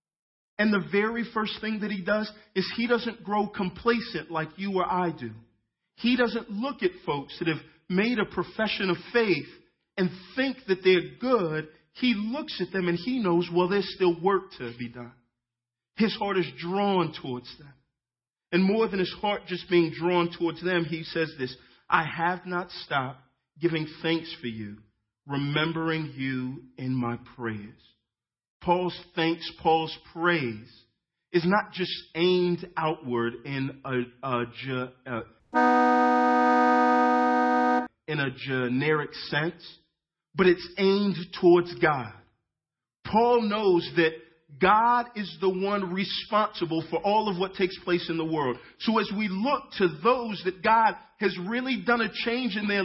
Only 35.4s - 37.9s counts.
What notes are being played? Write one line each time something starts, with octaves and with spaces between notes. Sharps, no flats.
B3 D#4